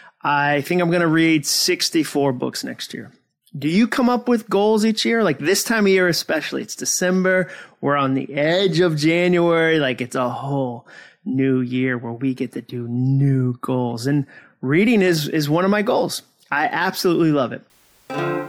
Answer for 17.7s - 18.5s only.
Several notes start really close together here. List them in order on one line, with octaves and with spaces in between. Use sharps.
C4 D3 F3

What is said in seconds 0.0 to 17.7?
I think I'm going to read 64 books next year. Do you come up with goals each year? Like this time of year, especially. It's December. We're on the edge of January. Like it's a whole new year where we get to do new goals. And reading is, is one of my goals. I absolutely love it.